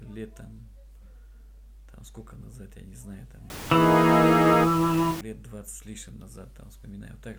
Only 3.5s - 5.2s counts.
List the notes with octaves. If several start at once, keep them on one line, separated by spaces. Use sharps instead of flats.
E3 A#3 D#4 G#4